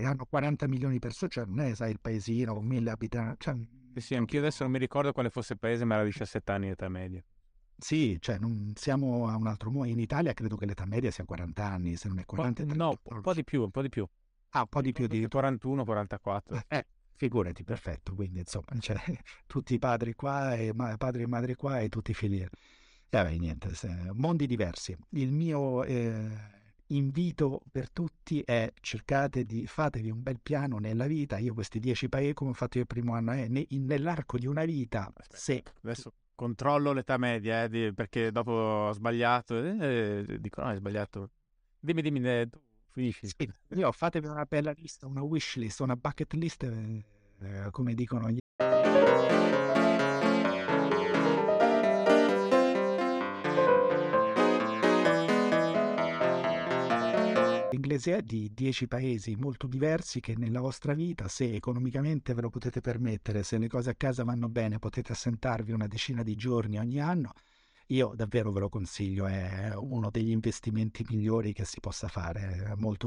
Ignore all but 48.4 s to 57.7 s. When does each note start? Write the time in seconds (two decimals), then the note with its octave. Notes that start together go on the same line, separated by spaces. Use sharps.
48.60 C3 D#5
48.72 D#5
48.83 F3 A3 D4 G4
48.95 C#5
49.02 A#4
49.06 C3 B4
49.29 F3 A3 D4 G4
49.52 C#3 C5
49.68 E5
49.75 F3 A3 C#4
49.83 E5
49.99 C#3
50.21 F3 A3 C#4
50.44 F#2 D5
50.68 C#3 E3 G#3 C#4 A4
50.90 F#2 G#4
51.01 A4
51.11 C#3 E3 G#3 C#4 G#4
51.26 A#4
51.37 G3 A4
51.48 D#5
51.60 A#3 D4 G4 A#4 F5
51.71 E5
51.83 G3 E5
52.06 A#3 D4 G4 A#4 D#5
52.29 G3 B4
52.51 C4 F4 C5
52.75 G3
52.98 C4 F4
53.21 G2
53.44 D3 F3
53.57 C5
53.67 G2 B4
53.90 D3 F3
54.13 A2 C5
54.36 F#3 B3 D#4 G#4
54.60 A2
54.83 F#3 B3 D#4 G#4
55.05 E3 D5
55.28 G#3 B3
55.52 E3 D#5
55.74 G#3 B3 E5
55.98 E2 E5
56.20 C3 F3 D#5
56.44 E2 E5
56.66 C3 F3
56.90 A#2 F5
57.01 E5
57.13 F#3 A3 D#5
57.24 D#5
57.36 A#2 C5